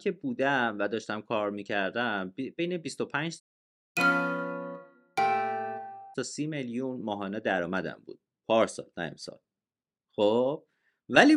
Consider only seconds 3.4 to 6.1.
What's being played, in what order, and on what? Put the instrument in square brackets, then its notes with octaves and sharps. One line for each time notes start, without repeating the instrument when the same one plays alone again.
[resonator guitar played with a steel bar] F3 B3 C#4 [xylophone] F6 D#7
[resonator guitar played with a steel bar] A#2 A3 G4 [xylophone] G5